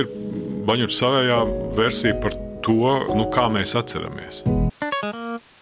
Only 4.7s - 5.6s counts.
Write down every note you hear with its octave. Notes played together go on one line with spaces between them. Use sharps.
D4
C#5
G#3
A#3